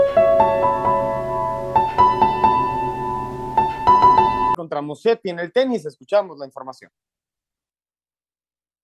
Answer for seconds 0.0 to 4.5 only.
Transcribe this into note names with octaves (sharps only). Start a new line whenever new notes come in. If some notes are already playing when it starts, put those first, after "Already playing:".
Already playing: C#5
E5
A5
B5
B5
A5
B5
A5
A5
A5
B5
B5
A5